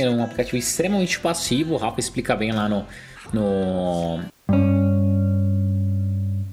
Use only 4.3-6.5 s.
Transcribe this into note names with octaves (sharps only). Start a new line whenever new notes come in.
G2 C#4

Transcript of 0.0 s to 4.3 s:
É um aplicativo extremamente passivo. O Rafa explica bem lá no, no,